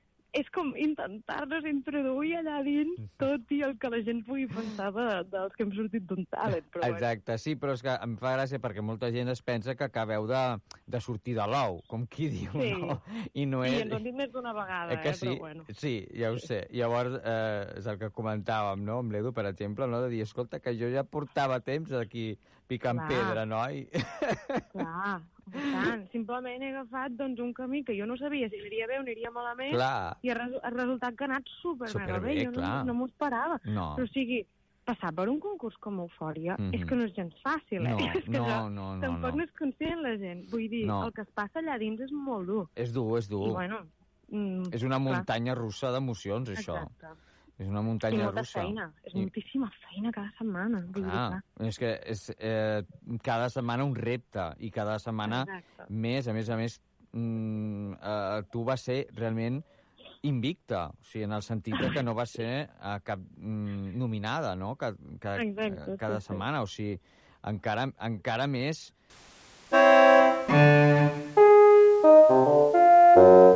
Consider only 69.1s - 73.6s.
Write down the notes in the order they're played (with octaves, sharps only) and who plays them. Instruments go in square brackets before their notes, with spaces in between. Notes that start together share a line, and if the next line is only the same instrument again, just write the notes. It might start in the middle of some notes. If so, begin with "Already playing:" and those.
[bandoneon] C4 E4 [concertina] C5 C#5
[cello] D3
[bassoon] G#4
D#4
C3
D3
F4
F#2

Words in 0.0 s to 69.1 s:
És com intentar-nos introduir allà dins tot i el que la gent pugui pensar de, dels que hem sortit d'un talent. Però bueno. Exacte, sí, però és que em fa gràcia perquè molta gent es pensa que acabeu de, de sortir de l'ou, com qui diu, Sí. no? I no I és... ens ho dit més d'una vegada, Eh que eh, sí? però bueno. Sí, ja ho sé. Llavors, eh, és el que comentàvem, no?, amb l'Edu, per exemple, no?, de dir, escolta, que jo ja portava temps aquí picant Clar. pedra, no? I... Clar, tant, simplement he agafat doncs, un camí que jo no sabia si aniria bé o aniria malament Clar. I ha, resu ha resultat que ha anat super, Superbé, bé, jo clar. no, no m'ho esperava. No. Però o sigui, passar per un concurs com Eufòria Mhm. és que no és gens fàcil, eh? No, és que no, no, no, tampoc no. n'és conscient la gent. Vull dir, No. el que es passa allà dins és molt dur. És dur, és dur. I bueno, mm, és una clar. muntanya russa d'emocions, això. Exacte. És una I muntanya molta russa. feina. És I- moltíssima feina cada setmana. Vull dir, Clar, clar. és que és eh, cada setmana un repte i cada setmana Exacte. més, a més a més, mm, eh, tu vas ser realment invicta, o sigui, en el sentit que no va ser eh, cap mm, nominada, no?, que, que, Exacte, eh, cada sí, sí. setmana, o sigui, encara, encara més